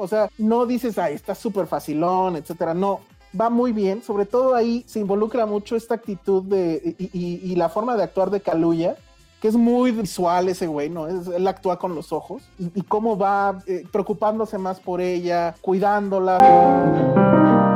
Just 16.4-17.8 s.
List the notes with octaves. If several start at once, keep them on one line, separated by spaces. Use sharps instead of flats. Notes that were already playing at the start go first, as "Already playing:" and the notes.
Already playing: G#3 C4 G5
F3
C#4
D#3
C3
G3
D#4
A#3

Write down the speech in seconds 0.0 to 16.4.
O sea, no dices, ay, está súper facilón, etcétera. No, va muy bien. Sobre todo ahí se involucra mucho esta actitud de y, la forma de actuar de Kaluya. Que es muy visual ese güey, ¿no? Es, él actúa con los ojos y, cómo va eh, preocupándose más por ella, cuidándola,